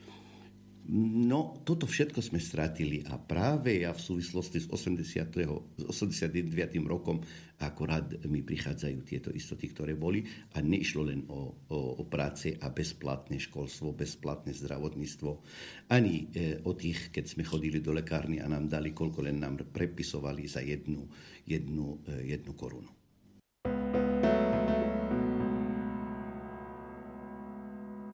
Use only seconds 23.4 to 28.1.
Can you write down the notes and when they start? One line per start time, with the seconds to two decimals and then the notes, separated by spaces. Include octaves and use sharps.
23.65 C#2 B3
23.94 C#2 B3
24.23 F#3 A3
24.53 C#2 A3
24.68 A3
24.82 F#3
25.11 B2
25.40 C#2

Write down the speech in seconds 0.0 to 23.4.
No, toto všetko sme stratili a práve ja v súvislosti s 80. 89. rokom akorát mi prichádzajú tieto istoty, ktoré boli a neišlo len o, o, o práce a bezplatné školstvo, bezplatné zdravotníctvo, ani e, o tých, keď sme chodili do lekárny a nám dali, koľko len nám prepisovali za jednu, jednu, e, jednu korunu.